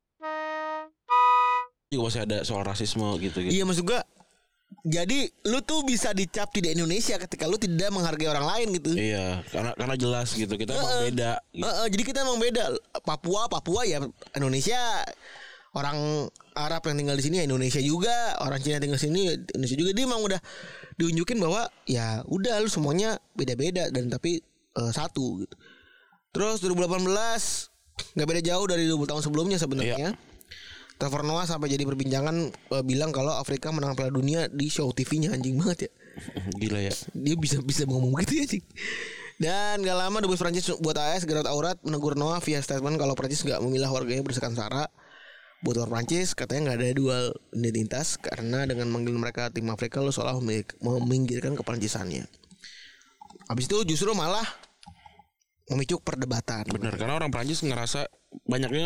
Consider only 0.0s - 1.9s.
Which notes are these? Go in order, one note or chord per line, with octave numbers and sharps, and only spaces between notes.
D#4
B4 D#6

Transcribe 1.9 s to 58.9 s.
juga masih ada soal rasisme gitu gitu. Iya maksud gua jadi lu tuh bisa dicap tidak Indonesia ketika lu tidak menghargai orang lain gitu. Iya, karena karena jelas gitu kita emang Heeh. beda. gitu. Heeh, jadi kita emang beda. Papua, Papua ya Indonesia. Orang Arab yang tinggal di sini ya Indonesia juga, orang Cina tinggal di sini ya Indonesia juga. Dia emang udah diunjukin bahwa ya udah lu semuanya beda-beda dan tapi eh, satu gitu. Terus 2018 nggak beda jauh dari 20 tahun sebelumnya sebenarnya. Trevor Noah sampai jadi perbincangan eh, bilang kalau Afrika menang Piala Dunia di show TV-nya anjing banget ya Gila ya. dia bisa bisa ngomong gitu ya sih. Dan gak lama dubes Prancis buat AS Gerard Aurat menegur Noah via statement kalau Prancis nggak memilah warganya berdasarkan sara. Buat orang Prancis katanya nggak ada dual identitas karena dengan manggil mereka tim Afrika lo seolah meminggirkan keprancisannya. Habis itu justru malah memicu perdebatan. Bener karena orang Prancis ngerasa banyaknya